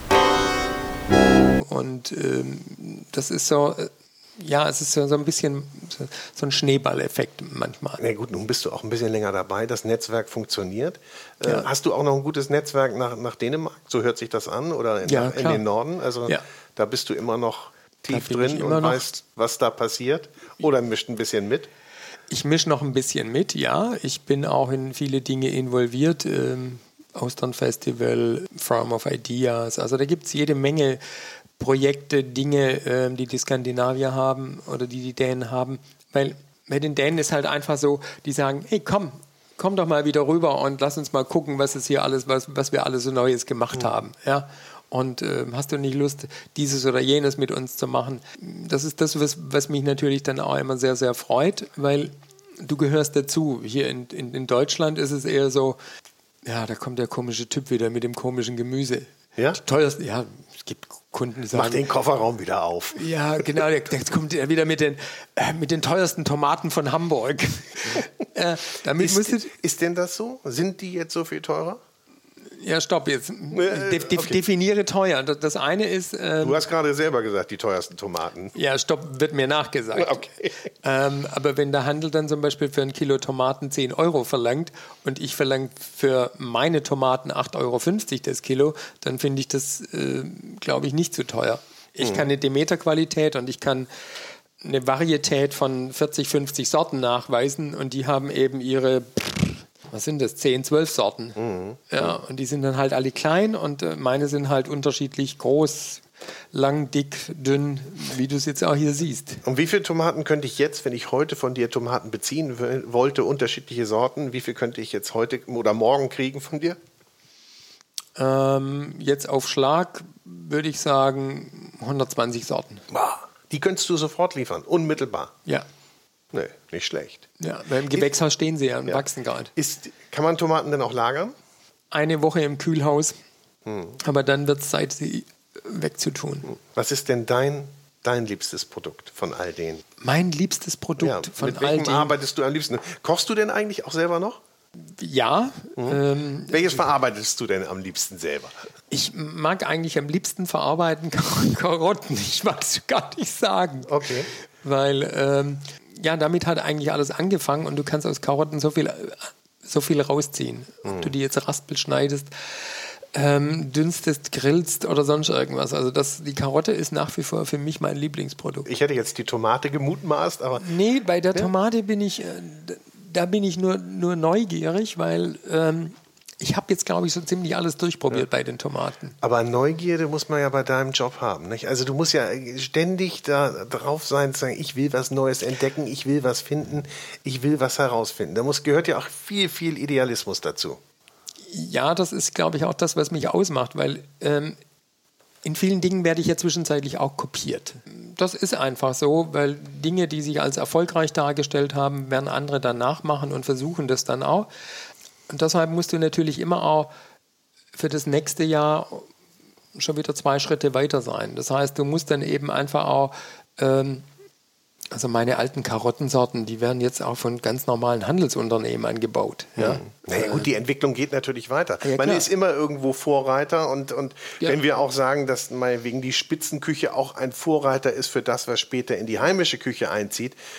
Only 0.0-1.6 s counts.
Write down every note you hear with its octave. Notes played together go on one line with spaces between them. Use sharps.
D3 B3 C4 F#4 G4
C2 D4 E4 F#4 A#4 E5 G#5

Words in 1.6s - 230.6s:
Und ähm, das ist so, äh, ja, es ist so, ein bisschen so ein Schneeballeffekt manchmal. Na gut, nun bist du auch ein bisschen länger dabei. Das Netzwerk funktioniert. Äh, ja. hast du auch noch ein gutes Netzwerk nach, nach Dänemark? So hört sich das an? Oder in, ja, nach, in den Norden? Also ja. da bist du immer noch tief drin und weißt, was da passiert? Oder mischt ein bisschen mit? Ich mische noch ein bisschen mit, ja. Ich bin auch in viele Dinge involviert. Ähm, Austern Festival, Farm of Ideas. Also da gibt es jede Menge Projekte, Dinge, äh, die die Skandinavier haben oder die die Dänen haben. Weil bei den Dänen ist halt einfach so, die sagen, hey komm, komm doch mal wieder rüber und lass uns mal gucken, was es hier alles, was, was wir alles so Neues gemacht mhm. haben. Ja? Und äh, hast du nicht Lust, dieses oder jenes mit uns zu machen? Das ist das, was, was mich natürlich dann auch immer sehr, sehr freut, weil du gehörst dazu. Hier in, in, in Deutschland ist es eher so, ja, da kommt der komische Typ wieder mit dem komischen Gemüse. Ja? Teuerst, ja, es gibt Kunden, die sagen. Mach den Kofferraum wieder auf. Ja, genau, jetzt kommt er wieder mit den, äh, mit den teuersten Tomaten von Hamburg. äh, damit ist, ist denn das so? Sind die jetzt so viel teurer? Ja, stopp jetzt. De de okay. Definiere teuer. Das eine ist. Ähm, du hast gerade selber gesagt, die teuersten Tomaten. Ja, stopp, wird mir nachgesagt. Okay. Ähm, aber wenn der Handel dann zum Beispiel für ein Kilo Tomaten 10 Euro verlangt und ich verlange für meine Tomaten 8,50 Euro das Kilo, dann finde ich das, äh, glaube ich, nicht zu teuer. Ich hm. kann eine Demeter-Qualität und ich kann eine Varietät von 40, 50 Sorten nachweisen und die haben eben ihre was sind das, 10, 12 Sorten. Mhm. Ja, und die sind dann halt alle klein und äh, meine sind halt unterschiedlich groß, lang, dick, dünn, wie du es jetzt auch hier siehst. Und wie viele Tomaten könnte ich jetzt, wenn ich heute von dir Tomaten beziehen wollte, unterschiedliche Sorten, wie viel könnte ich jetzt heute oder morgen kriegen von dir? Ähm, jetzt auf Schlag würde ich sagen 120 Sorten. Die könntest du sofort liefern, unmittelbar. Ja. Nee, nicht schlecht. Ja, im Gewächshaus stehen sie ja und ja. wachsen gerade. Ist, kann man Tomaten denn auch lagern? Eine Woche im Kühlhaus. Hm. Aber dann wird es Zeit, sie wegzutun. Hm. Was ist denn dein, dein liebstes Produkt von all denen? Mein liebstes Produkt ja, von all denen? Mit welchem arbeitest du am liebsten? Kochst du denn eigentlich auch selber noch? Ja. Mhm. Ähm, Welches verarbeitest du denn am liebsten selber? Ich mag eigentlich am liebsten verarbeiten Karotten. Ich mag es gar nicht sagen. Okay. Weil ähm, ja, damit hat eigentlich alles angefangen und du kannst aus Karotten so viel, so viel rausziehen. Mhm. Ob du die jetzt raspel schneidest, ähm, dünstest, grillst oder sonst irgendwas. Also das, die Karotte ist nach wie vor für mich mein Lieblingsprodukt. Ich hätte jetzt die Tomate gemutmaßt, aber. Nee, bei der ja? Tomate bin ich, äh, da bin ich nur, nur neugierig, weil ähm, ich habe jetzt, glaube ich, so ziemlich alles durchprobiert ja. bei den Tomaten. Aber Neugierde muss man ja bei deinem Job haben. Nicht? Also du musst ja ständig da drauf sein, zu sagen, ich will was Neues entdecken, ich will was finden, ich will was herausfinden. Da muss, gehört ja auch viel, viel Idealismus dazu. Ja, das ist, glaube ich, auch das, was mich ausmacht, weil ähm, in vielen Dingen werde ich ja zwischenzeitlich auch kopiert. Das ist einfach so, weil Dinge, die sich als erfolgreich dargestellt haben, werden andere dann nachmachen und versuchen das dann auch. Und deshalb musst du natürlich immer auch für das nächste Jahr schon wieder zwei Schritte weiter sein. Das heißt, du musst dann eben einfach auch ähm, also meine alten Karottensorten, die werden jetzt auch von ganz normalen Handelsunternehmen angebaut. Ja. Naja gut, die Entwicklung geht natürlich weiter. Ja, Man ist immer irgendwo Vorreiter und, und ja. wenn wir auch sagen, dass wegen die Spitzenküche auch ein Vorreiter ist für das, was später in die heimische Küche einzieht,